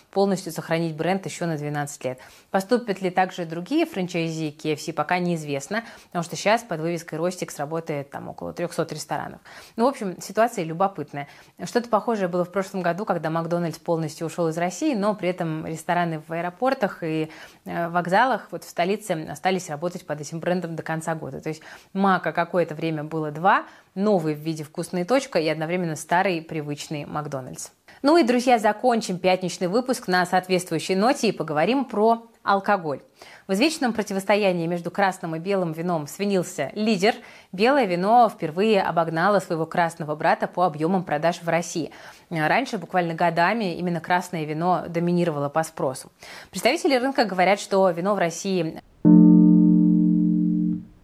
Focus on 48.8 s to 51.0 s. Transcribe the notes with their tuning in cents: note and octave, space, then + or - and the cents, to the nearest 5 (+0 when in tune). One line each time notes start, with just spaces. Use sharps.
F3 +20 A3 +0 D4 +40